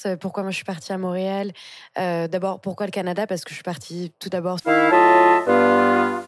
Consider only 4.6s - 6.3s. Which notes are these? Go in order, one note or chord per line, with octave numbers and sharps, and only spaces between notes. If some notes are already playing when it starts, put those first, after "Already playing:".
D#3 E4 F5
A2 F#3 F4 D#5 E5 A5
G2 B3 F4